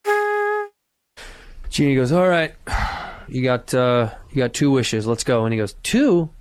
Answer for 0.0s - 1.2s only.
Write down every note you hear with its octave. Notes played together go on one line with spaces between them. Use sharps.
G#4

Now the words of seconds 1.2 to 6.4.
"Genie goes, all right, you got, uh, you got two wishes. Let's go." And he goes, two?